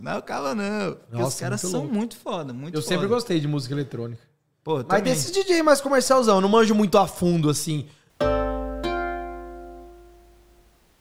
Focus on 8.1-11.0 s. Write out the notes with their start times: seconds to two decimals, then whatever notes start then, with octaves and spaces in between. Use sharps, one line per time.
8.20 G#1 C4 A4 D5
8.84 F4 G5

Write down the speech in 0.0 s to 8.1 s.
Não acaba não. Porque os Nossa, caras muito são louco. muito foda, muito Eu foda. sempre gostei de música eletrônica. Pô, Mas também. desses DJ mais comercialzão, eu não manjo muito a fundo, assim.